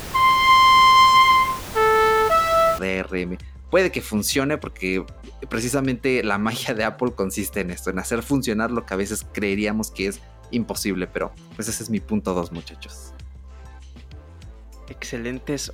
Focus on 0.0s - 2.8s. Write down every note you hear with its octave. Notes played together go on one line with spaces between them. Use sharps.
C6
A4
E5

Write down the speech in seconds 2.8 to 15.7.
de ARM. Puede que funcione porque precisamente la magia de Apple consiste en esto, en hacer funcionar lo que a veces creeríamos que es imposible, pero pues ese es mi punto 2 muchachos. Excelentes